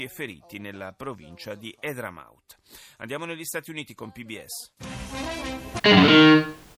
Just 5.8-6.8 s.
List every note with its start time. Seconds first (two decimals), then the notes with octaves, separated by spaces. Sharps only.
5.86 G#3
5.91 G2
5.97 F#2
6.03 D3
6.09 D#3